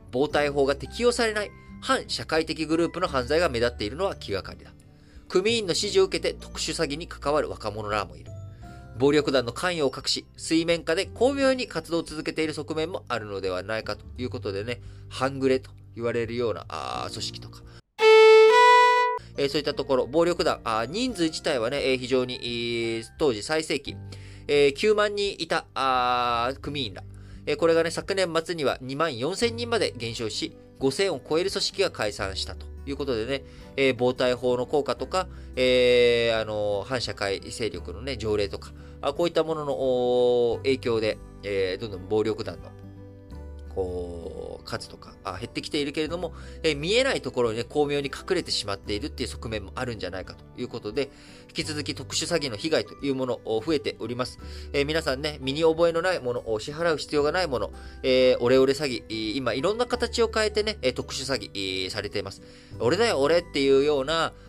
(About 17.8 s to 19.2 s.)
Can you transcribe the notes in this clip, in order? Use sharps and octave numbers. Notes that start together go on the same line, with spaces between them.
A4
B4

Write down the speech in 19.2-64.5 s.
えー、そういったところ、暴力団、あ人数自体はね、えー、非常に、当時最盛期、えー、9万人いたあ組員ら、えー、これがね、昨年末には2万4千人まで減少し、5000を超える組織が解散したと。いうことでね、えー、防体法の効果とか、えー、あの、反社会勢力のね、条例とか、あこういったものの影響で、えー、どんどん暴力団のこう、数とかあ減ってきているけれども、えー、見えないところにね、巧妙に隠れてしまっているっていう側面もあるんじゃないかということで、引き続き特殊詐欺の被害というものを増えております。えー、皆さんね、身に覚えのないものを支払う必要がないもの、えー、オレオレ詐欺、今いろんな形を変えてね、特殊詐欺されています。俺だよ、俺っていうような、